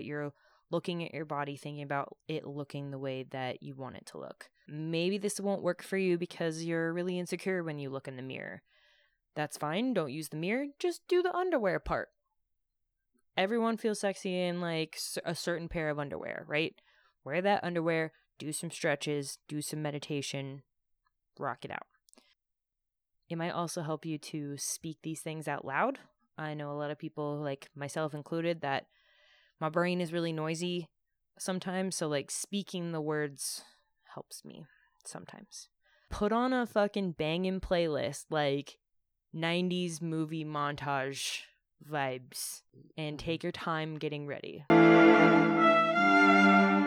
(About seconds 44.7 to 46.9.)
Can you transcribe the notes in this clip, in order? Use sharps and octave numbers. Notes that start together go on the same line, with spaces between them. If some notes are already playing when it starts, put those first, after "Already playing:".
Already playing: E3 A3 D4 F5
E5
G3 D4 F5